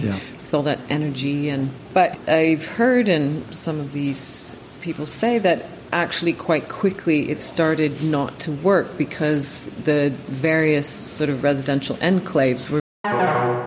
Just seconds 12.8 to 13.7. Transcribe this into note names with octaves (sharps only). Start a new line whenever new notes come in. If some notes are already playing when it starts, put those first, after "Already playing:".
G#3
B2
F#3
D#3
B2